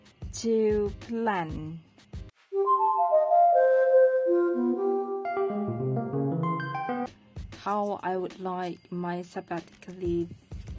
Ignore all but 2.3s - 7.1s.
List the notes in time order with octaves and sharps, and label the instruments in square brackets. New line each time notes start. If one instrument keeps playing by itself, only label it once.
[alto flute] G4
C6
A5
F5
D#5
F5
C5
C5
F4
B3
G4
[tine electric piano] F5
G4
G#3
A#2
C3
A#3
C#3
E3
C6
G6
G5
B3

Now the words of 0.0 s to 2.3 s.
to plan